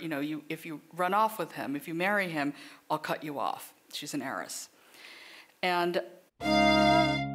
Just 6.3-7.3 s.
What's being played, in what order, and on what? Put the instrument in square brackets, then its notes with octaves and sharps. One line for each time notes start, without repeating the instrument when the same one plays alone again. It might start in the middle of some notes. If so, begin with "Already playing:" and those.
[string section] C#2 F5 [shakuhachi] D#4